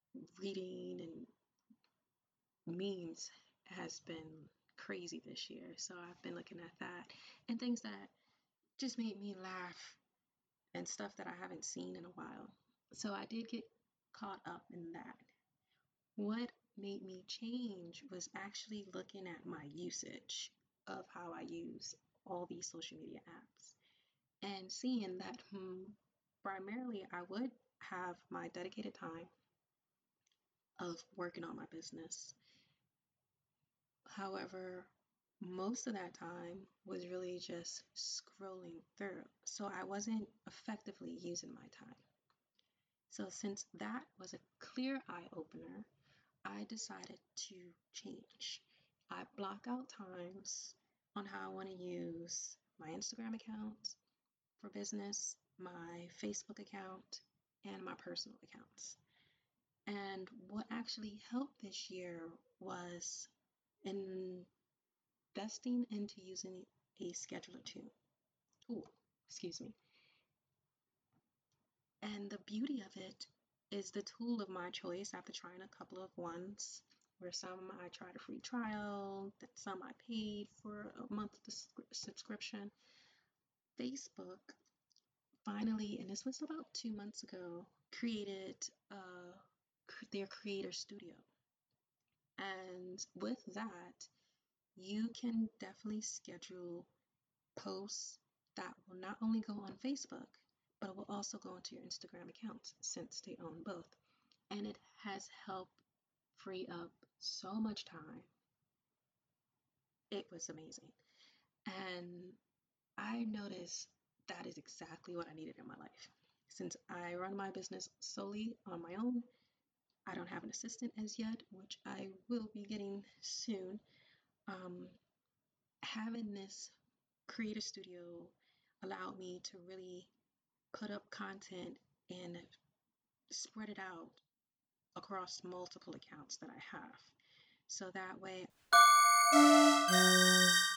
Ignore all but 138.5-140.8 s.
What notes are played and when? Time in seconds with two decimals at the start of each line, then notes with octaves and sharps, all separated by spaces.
138.73 F5 D6 F#6 C#7
139.32 D4 E5
139.88 F#3 G6 A#6